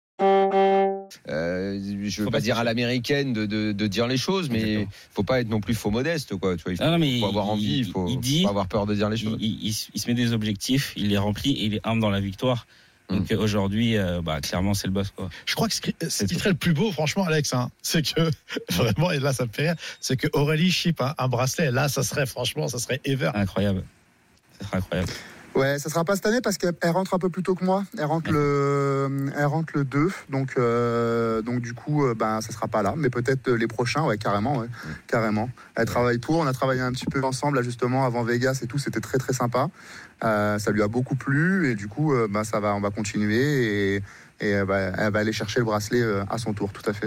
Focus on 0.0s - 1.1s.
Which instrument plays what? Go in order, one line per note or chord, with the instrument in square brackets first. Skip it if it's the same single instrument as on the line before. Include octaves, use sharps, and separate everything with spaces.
[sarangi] G3
G3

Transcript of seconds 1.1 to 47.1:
euh, je veux pas dire à l'américaine de, de, de dire les choses, mais Exactement. faut pas être non plus faux modeste, quoi. Tu vois, il faut, non, mais faut avoir envie, il faut, il dit- faut pas avoir peur de dire les choses. il- il se- il se met des objectifs, il les remplit et il est humble dans la victoire. Donc Mm. euh, aujourd'hui, euh, bah, clairement, c'est le boss. Quoi. Je crois que ce qui, ce qui serait le plus beau, franchement, Alex, hein, c'est que vraiment, et là, ça me fait rire, c'est que Aurélie chip un, un bracelet. Là, ça serait, franchement, ça serait ever. Incroyable. Ça serait incroyable. Ouais, ça sera pas cette année parce qu'elle elle rentre un peu plus tôt que moi. Elle rentre le, elle rentre le 2. Donc, euh, donc du coup, euh, ben, ça sera pas là. Mais peut-être euh, les prochains, ouais, carrément, ouais, carrément. Elle travaille pour. On a travaillé un petit peu ensemble, là, justement, avant Vegas et tout. C'était très, très sympa. Euh, ça lui a beaucoup plu. Et du coup, euh, ben, ça va, on va continuer et, et elle, va, elle va aller chercher le bracelet à son tour, tout à fait.